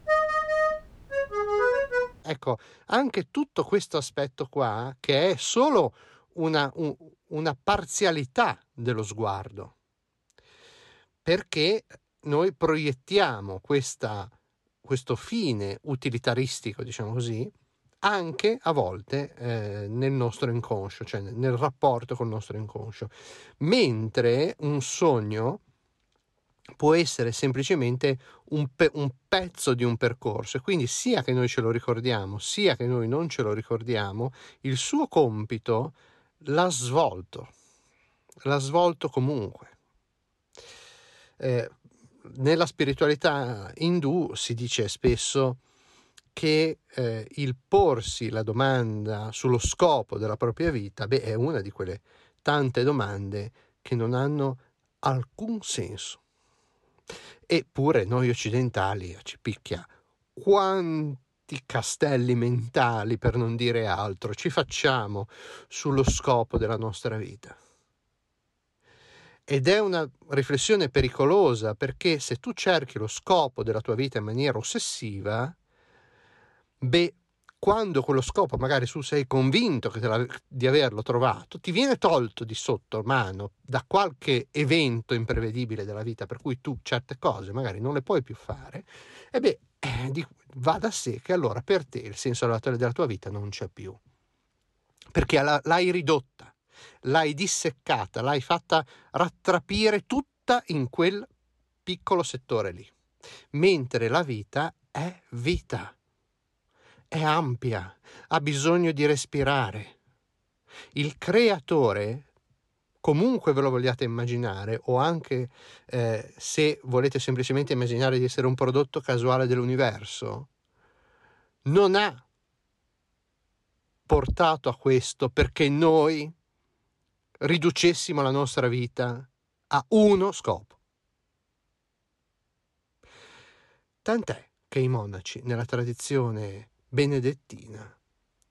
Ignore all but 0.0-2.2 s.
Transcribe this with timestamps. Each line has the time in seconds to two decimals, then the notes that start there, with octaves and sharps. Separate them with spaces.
0.08 D#5
0.28 D#5
0.48 D#5
1.11 C#5
1.32 G#4
1.46 G#4
1.59 B4
1.72 C#5
1.92 B4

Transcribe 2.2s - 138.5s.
Ecco, anche tutto questo aspetto qua, che è solo una, un, una parzialità dello sguardo, perché noi proiettiamo questa, questo fine utilitaristico, diciamo così, anche a volte eh, nel nostro inconscio, cioè nel rapporto col nostro inconscio, mentre un sogno può essere semplicemente un, pe- un, pezzo di un percorso. E quindi sia che noi ce lo ricordiamo sia che noi non ce lo ricordiamo, il suo compito l'ha svolto, l'ha svolto comunque. Eh, nella spiritualità indù si dice spesso che eh, il porsi la domanda sullo scopo della propria vita, beh, è una di quelle tante domande che non hanno alcun senso. Eppure noi occidentali ci picchia quanti castelli mentali, per non dire altro, ci facciamo sullo scopo della nostra vita. Ed è una riflessione pericolosa perché se tu cerchi lo scopo della tua vita in maniera ossessiva, beh, quando quello scopo magari tu sei convinto di averlo trovato, ti viene tolto di sotto mano da qualche evento imprevedibile della vita per cui tu certe cose magari non le puoi più fare, e beh, eh, di, va da sé che allora per te il senso della tua vita non c'è più. Perché la, l'hai ridotta, l'hai disseccata, l'hai fatta rattrapire tutta in quel piccolo settore lì. Mentre la vita è vita è ampia, ha bisogno di respirare. Il creatore, comunque ve lo vogliate immaginare, o anche eh, se volete semplicemente immaginare di essere un prodotto casuale dell'universo, non ha portato a questo perché noi riducessimo la nostra vita a uno scopo. Tant'è che i monaci nella tradizione benedettina.